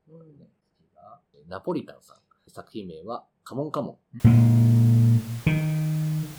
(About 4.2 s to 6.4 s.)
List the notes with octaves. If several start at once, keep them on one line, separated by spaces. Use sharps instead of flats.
A#2 G#3
D#3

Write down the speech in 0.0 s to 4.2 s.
うんね次が、えナポリタンさん。作品名は、カモンカモうん。